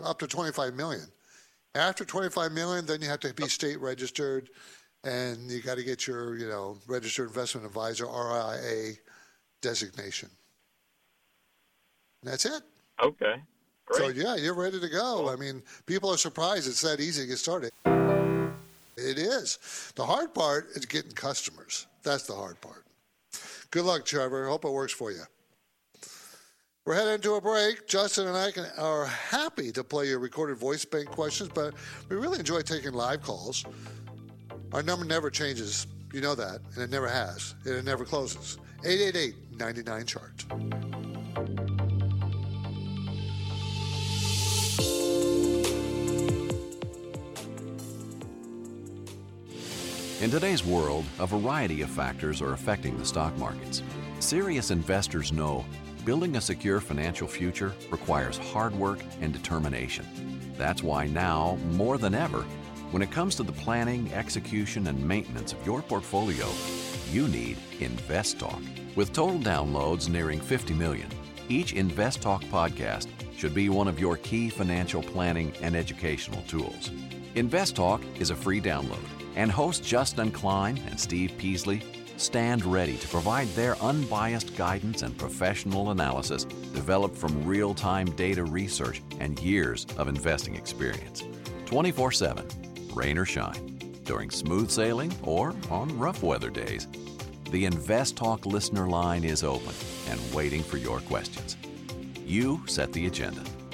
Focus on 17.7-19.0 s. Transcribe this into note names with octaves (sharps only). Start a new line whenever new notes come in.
C2 C3 E3 F5
D5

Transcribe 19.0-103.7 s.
It is. The hard part is getting customers. That's the hard part. Good luck, Trevor. Hope it works for you. We're heading to a break. Justin and I can, are happy to play your recorded voice bank questions, but we really enjoy taking live calls. Our number never changes. You know that, and it never has, and it never closes. 888 99 chart. In today's world, a variety of factors are affecting the stock markets. Serious investors know building a secure financial future requires hard work and determination. That's why now, more than ever, when it comes to the planning, execution, and maintenance of your portfolio, you need InvestTalk. With total downloads nearing 50 million, each InvestTalk podcast should be one of your key financial planning and educational tools. InvestTalk is a free download and hosts Justin Klein and Steve Peasley stand ready to provide their unbiased guidance and professional analysis developed from real time data research and years of investing experience. 24 7, rain or shine, during smooth sailing or on rough weather days. The Invest Talk listener line is open and waiting for your questions. You set the agenda.